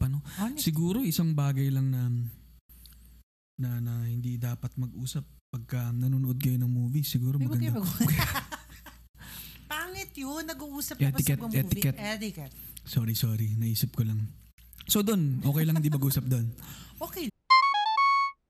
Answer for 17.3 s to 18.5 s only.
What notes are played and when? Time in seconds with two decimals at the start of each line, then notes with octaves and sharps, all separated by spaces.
17.50 C6
17.62 C#6
17.74 G#5
17.86 A5
17.97 C#6